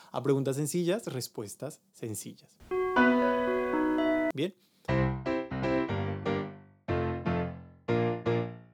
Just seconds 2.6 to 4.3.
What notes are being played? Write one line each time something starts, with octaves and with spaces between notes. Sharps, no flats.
F#4
B3 B4 E5
C#5
F#4
D#4
E5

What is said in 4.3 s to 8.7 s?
Bien.